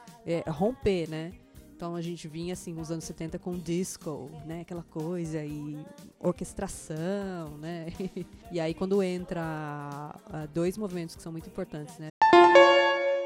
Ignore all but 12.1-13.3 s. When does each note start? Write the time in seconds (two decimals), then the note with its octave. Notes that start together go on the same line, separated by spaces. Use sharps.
12.22 A5
12.33 F4
12.44 A5
12.55 C#5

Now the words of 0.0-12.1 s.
É, romper, né? Então a gente vinha assim nos anos 70 com disco, né, aquela coisa e orquestração, né? e aí quando entra uh, dois movimentos que são muito importantes, né?